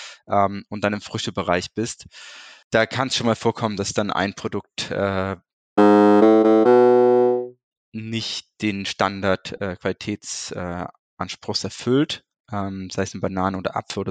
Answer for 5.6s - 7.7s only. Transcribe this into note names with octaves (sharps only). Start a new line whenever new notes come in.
G#2
A2
A2
B2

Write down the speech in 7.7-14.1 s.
nicht den Standard äh, Qualitätsanspruchs äh, erfüllt ähm, sei es eine Banane oder Apfel oder